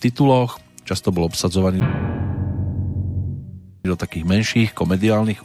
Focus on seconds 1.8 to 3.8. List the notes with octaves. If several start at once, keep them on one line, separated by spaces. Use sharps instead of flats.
F#1 E2 G2 A#2